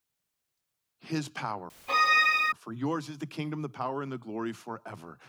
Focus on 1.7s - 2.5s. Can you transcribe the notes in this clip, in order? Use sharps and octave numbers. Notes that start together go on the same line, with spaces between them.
D#6 A#6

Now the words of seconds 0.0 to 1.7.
His power.